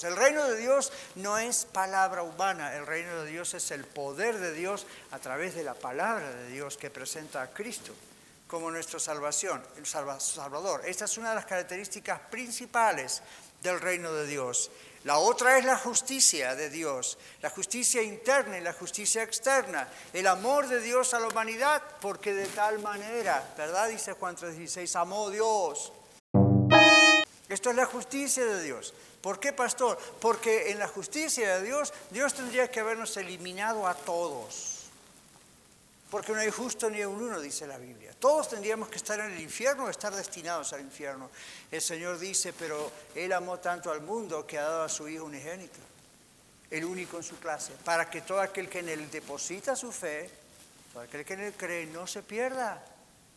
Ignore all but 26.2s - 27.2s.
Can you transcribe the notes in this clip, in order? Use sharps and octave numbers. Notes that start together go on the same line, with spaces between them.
G2 B2
D#4 E4 D#5 G#5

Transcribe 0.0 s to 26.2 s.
El reino de Dios no es palabra humana, el reino de Dios es el poder de Dios a través de la palabra de Dios que presenta a Cristo como nuestra salvación, el Salvador. Esta es una de las características principales del reino de Dios. La otra es la justicia de Dios, la justicia interna y la justicia externa, el amor de Dios a la humanidad, porque de tal manera, ¿verdad? Dice Juan 3:16, amó Dios